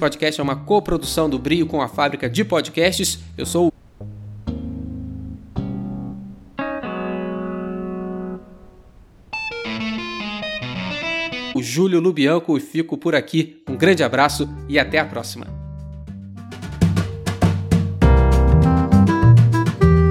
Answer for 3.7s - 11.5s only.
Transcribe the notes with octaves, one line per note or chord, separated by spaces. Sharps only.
G#2
D#2 G#2 A#3 C4
A1 B2 G3 C#4
C#4 D#4
F#3 G#3 B3
A5
A#4
A2
A3
F4
G#3
D#5
B2
F#2
D4
E4
B3